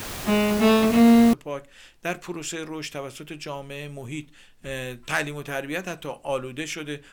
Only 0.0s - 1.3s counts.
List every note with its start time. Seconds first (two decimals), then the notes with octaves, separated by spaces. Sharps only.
0.26 G#3
0.60 A3
0.93 A#3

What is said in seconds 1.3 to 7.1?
پاک در پروسه رشد توسط جامعه محیط تعلیم و تربیت حتی آلوده شده